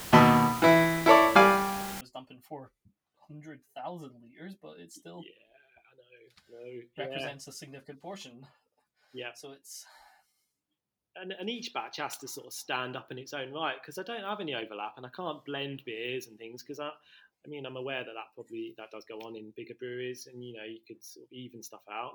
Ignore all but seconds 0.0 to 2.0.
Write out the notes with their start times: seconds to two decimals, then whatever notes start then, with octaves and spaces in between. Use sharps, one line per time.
0.13 D#2 B2 D#5 A5 B5 E6
0.62 E3 E4
1.06 E4 A4 C#5 D5
1.35 G3 G4 D5 F5 G#5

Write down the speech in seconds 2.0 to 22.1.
as dumping 400,000 liters but it's still Yeah, No, yeah, represents a significant portion yeah. so it's and, and each batch has to sort of stand up in its own right because I don't have any overlap and I can't blend beers and things because I, I mean I'm aware that that probably that does go on in bigger breweries and you know you could sort of even stuff out.